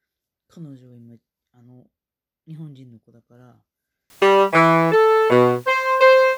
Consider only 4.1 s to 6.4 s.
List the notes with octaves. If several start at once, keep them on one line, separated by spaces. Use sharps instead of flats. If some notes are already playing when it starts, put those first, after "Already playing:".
G3
E3
A4
B2
C5
C5